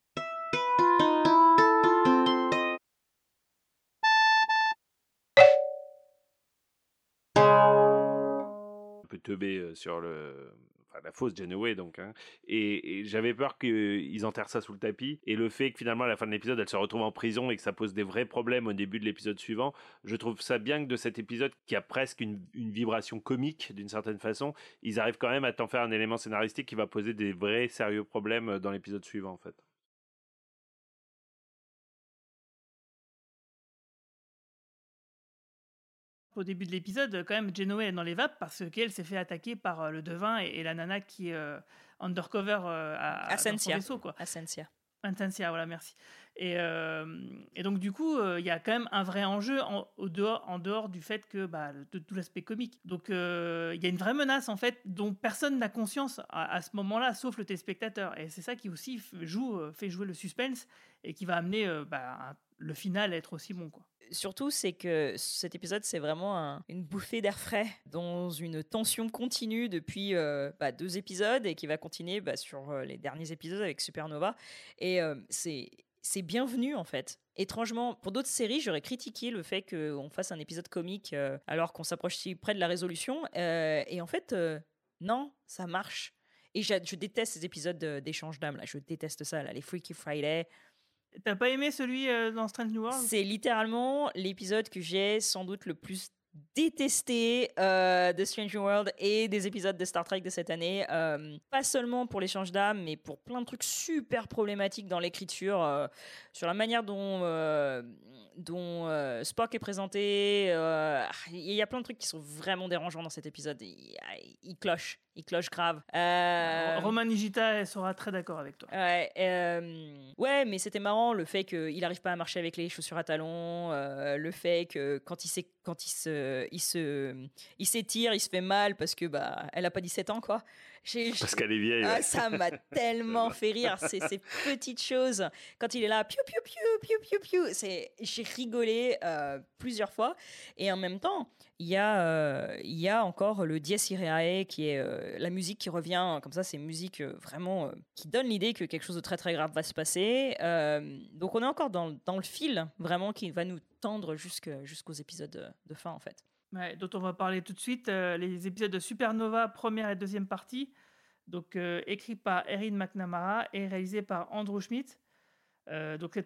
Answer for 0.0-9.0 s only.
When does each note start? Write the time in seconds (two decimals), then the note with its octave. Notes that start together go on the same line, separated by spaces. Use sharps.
0.17 E5
0.53 B4
0.79 F4
0.99 D#4
1.25 E4
1.58 A4
1.83 F4
2.05 C4
2.26 C6
2.52 D#5
4.04 A5
4.49 A5
5.37 C#5 D5 F#5
7.36 C#3 G#3